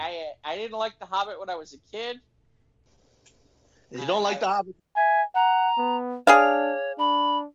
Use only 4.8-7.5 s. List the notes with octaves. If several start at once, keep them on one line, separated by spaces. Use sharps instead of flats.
E5 G#5
F#5 A#5
B3
D4 G#4 C#5 D5 F5
D4 B5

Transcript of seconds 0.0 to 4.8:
I, I didn't like The Hobbit when I was a kid, You don't like The Hobbit